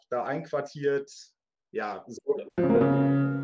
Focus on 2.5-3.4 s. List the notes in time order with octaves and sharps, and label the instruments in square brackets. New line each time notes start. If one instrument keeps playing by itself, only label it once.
[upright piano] F3
C#3
A#3
B3
C#3